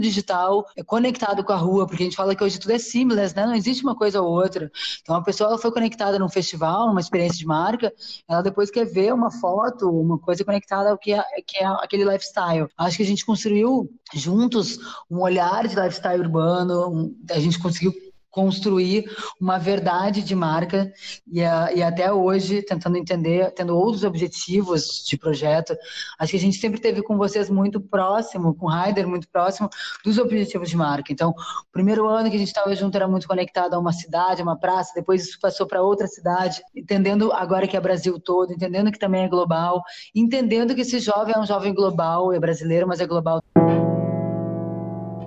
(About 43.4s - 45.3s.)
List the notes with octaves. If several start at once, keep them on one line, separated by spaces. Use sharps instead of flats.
A#2 E3 F#3 C#4 E4 G#4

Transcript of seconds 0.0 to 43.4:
digital conectado com a rua, porque a gente fala que hoje tudo é seamless, né? Não existe uma coisa ou outra. Então, a pessoa ela foi conectada num festival, numa experiência de marca, ela depois quer ver uma foto, uma coisa conectada ao que é, que é aquele lifestyle. Acho que a gente construiu juntos um olhar de lifestyle urbano, um, a gente conseguiu construir uma verdade de marca e, e, até hoje tentando entender, tendo outros objetivos de projeto. Acho que a gente sempre teve com vocês muito próximo, com o Raider muito próximo dos objetivos de marca. Então, o primeiro ano que a gente estava junto era muito conectado a uma cidade, a uma praça, depois isso passou para outra cidade, entendendo agora que é Brasil todo, entendendo que também é global, entendendo que esse jovem é um jovem global, é brasileiro, mas é global